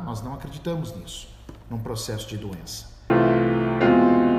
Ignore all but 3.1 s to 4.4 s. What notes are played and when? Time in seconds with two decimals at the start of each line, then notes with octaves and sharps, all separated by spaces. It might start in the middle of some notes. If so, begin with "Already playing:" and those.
Already playing: C2 C3 E3 A3 F4
3.80 E2 B2 G#3 C4 F4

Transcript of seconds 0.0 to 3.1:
Nós não acreditamos nisso, num processo de doença.